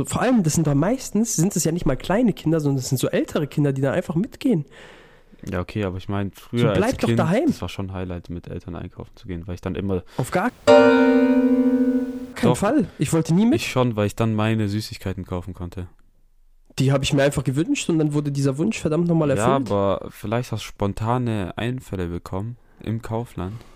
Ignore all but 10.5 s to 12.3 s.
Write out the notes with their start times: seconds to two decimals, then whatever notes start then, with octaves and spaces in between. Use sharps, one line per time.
10.67 B3 C4 A#4 D5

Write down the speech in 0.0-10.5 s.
Vor allem, das sind doch meistens, sind es ja nicht mal kleine Kinder, sondern es sind so ältere Kinder, die da einfach mitgehen. Ja, okay, aber ich meine, So, früher bleib als doch Kind, daheim. das war schon Highlight, mit Eltern einkaufen zu gehen, weil ich dann immer, Auf gar